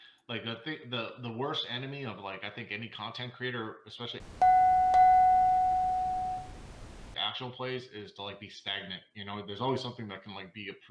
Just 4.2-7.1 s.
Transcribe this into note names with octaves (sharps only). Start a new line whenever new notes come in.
F#5
F#5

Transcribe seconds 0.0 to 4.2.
like the thing, the the worst enemy of like I think any content creator, especially